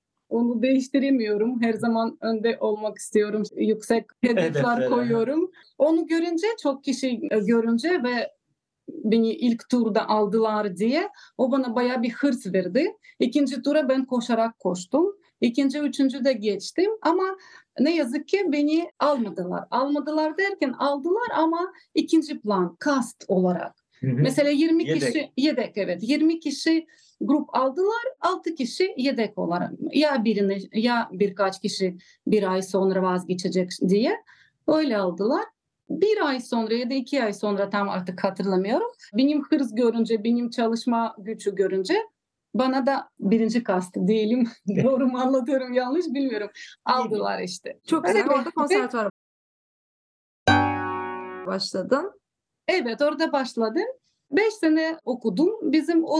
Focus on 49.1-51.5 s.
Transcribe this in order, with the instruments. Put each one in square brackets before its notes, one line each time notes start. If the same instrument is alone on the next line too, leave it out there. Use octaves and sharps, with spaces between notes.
[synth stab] G2 B3 D4 [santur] F#3 F#4 G#5 [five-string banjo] G5